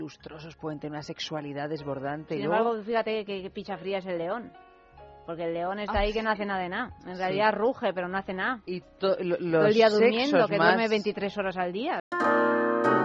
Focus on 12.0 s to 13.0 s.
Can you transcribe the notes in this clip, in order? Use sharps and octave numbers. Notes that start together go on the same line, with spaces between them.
F4
A#2 F3 A#3 C4 D#4
C3 F#3 A3 D#4 F#4